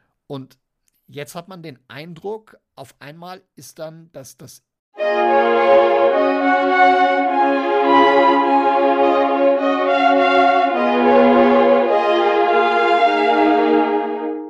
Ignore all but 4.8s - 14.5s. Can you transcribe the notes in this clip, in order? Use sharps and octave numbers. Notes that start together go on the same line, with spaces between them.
A#3 F4 G#4 D#5
C#5
C#5
C#4 F#4 D#5
F#5
F#5
C#4 F4 G#4 G#5
B5
C#4 F4 G#4 G#5
D#5
C#5
C#4 F#4 D#5
F5
F5
B3 F4 G#4 D#5
C#5
C#5
A#3 F4 G#4 D#5
F5
A#3 D#4 G#4